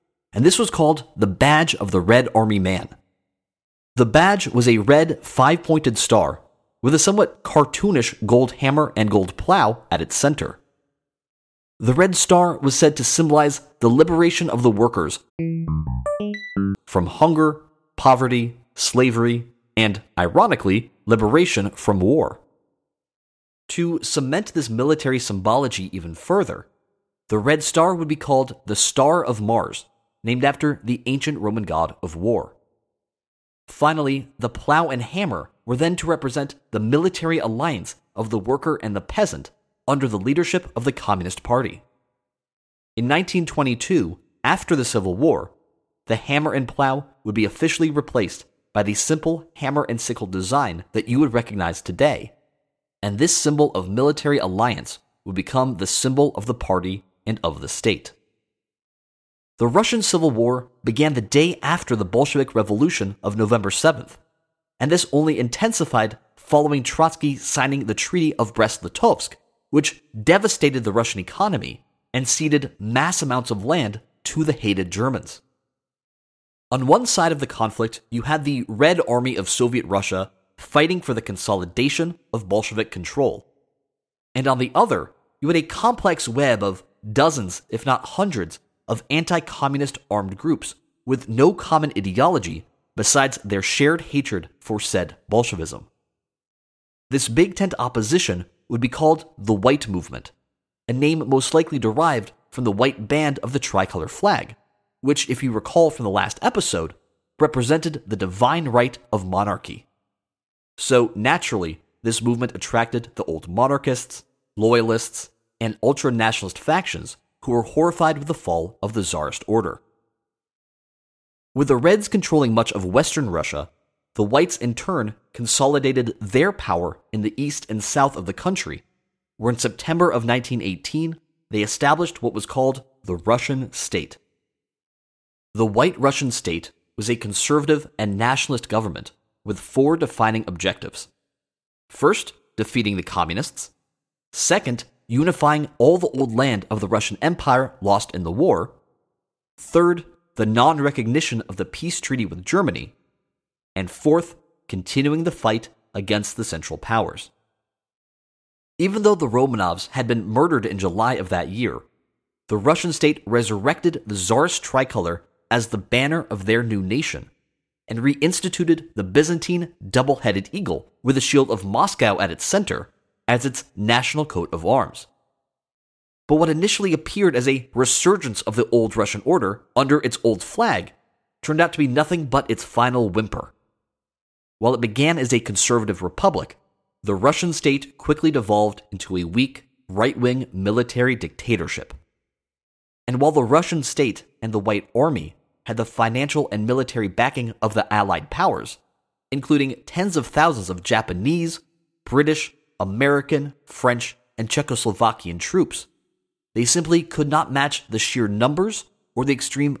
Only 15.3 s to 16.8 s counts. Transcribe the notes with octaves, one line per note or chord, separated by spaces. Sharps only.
E3
D#2
B1
D5
G#3
B6
G2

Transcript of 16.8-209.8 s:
from hunger, poverty, slavery, and, ironically, liberation from war. To cement this military symbology even further, the red star would be called the Star of Mars, named after the ancient Roman god of war. Finally, the plow and hammer were then to represent the military alliance of the worker and the peasant under the leadership of the Communist Party. In 1922, after the Civil War, the hammer and plow would be officially replaced by the simple hammer and sickle design that you would recognize today, and this symbol of military alliance would become the symbol of the party and of the state. The Russian Civil War began the day after the Bolshevik Revolution of November 7th, and this only intensified following Trotsky signing the Treaty of Brest Litovsk, which devastated the Russian economy and ceded mass amounts of land to the hated Germans. On one side of the conflict, you had the Red Army of Soviet Russia fighting for the consolidation of Bolshevik control. And on the other, you had a complex web of dozens, if not hundreds, of anti communist armed groups with no common ideology besides their shared hatred for said Bolshevism. This big tent opposition would be called the White Movement, a name most likely derived from the white band of the tricolor flag, which, if you recall from the last episode, represented the divine right of monarchy. So, naturally, this movement attracted the old monarchists, loyalists, and ultra nationalist factions who were horrified with the fall of the Tsarist order. With the Reds controlling much of Western Russia, the Whites in turn consolidated their power in the east and south of the country, where in September of 1918 they established what was called the Russian state. The White Russian state was a conservative and nationalist government with four defining objectives. First, defeating the communists. Second, unifying all the old land of the Russian Empire lost in the war. Third, the non recognition of the peace treaty with Germany. And fourth, continuing the fight against the Central Powers. Even though the Romanovs had been murdered in July of that year, the Russian state resurrected the Tsarist tricolor as the banner of their new nation and reinstituted the Byzantine double headed eagle with the shield of Moscow at its center as its national coat of arms. But what initially appeared as a resurgence of the old Russian order under its old flag turned out to be nothing but its final whimper. While it began as a conservative republic, the Russian state quickly devolved into a weak, right wing military dictatorship. And while the Russian state and the White Army had the financial and military backing of the Allied powers, including tens of thousands of Japanese, British, American, French, and Czechoslovakian troops. They simply could not match the sheer numbers or the extreme